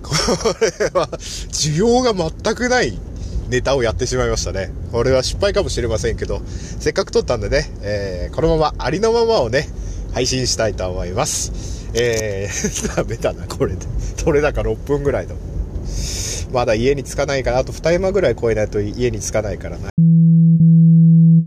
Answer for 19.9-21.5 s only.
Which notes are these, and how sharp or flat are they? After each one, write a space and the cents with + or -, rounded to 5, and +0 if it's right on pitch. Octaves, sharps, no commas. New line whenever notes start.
E3 +0
E3 -5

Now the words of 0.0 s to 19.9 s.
これは需要が全くないネタをやってしまいましたね。これは失敗かもしれませんけど、せっかく撮ったんでね、えー、このままありのままをね、配信したいと思います。えー、 ダメだな、これで。取れ高6分ぐらいの。まだ家に着かないから、あと2山ぐらい超えないと家に着かないからな。